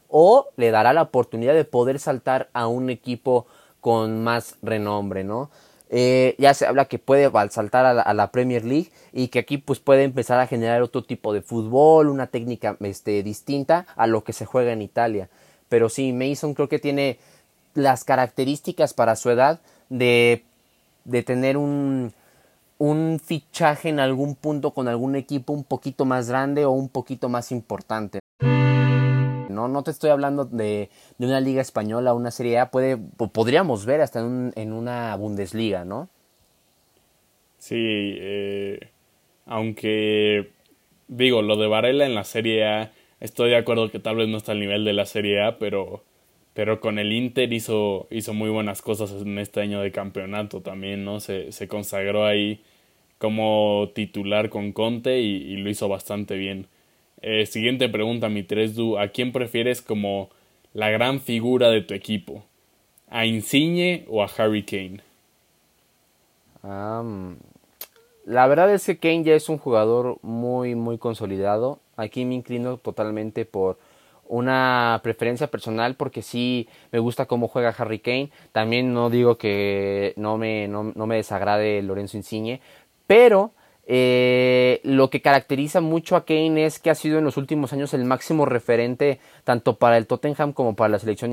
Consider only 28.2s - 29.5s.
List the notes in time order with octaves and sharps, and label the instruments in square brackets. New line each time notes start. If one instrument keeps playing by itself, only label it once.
[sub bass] C3 [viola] B3 D4